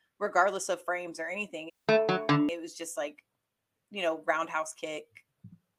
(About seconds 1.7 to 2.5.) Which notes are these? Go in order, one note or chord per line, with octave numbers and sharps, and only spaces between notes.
A3
F#3
D3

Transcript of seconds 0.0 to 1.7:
regardless of frames or anything.